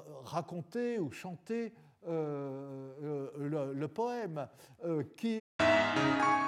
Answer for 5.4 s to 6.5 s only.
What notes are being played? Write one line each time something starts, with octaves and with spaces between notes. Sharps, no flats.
E2 G#2 D#4 E5 B6
C#3 D#4
G#5 C#6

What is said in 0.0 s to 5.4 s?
raconter ou chanter euh, euh, le, poème, qui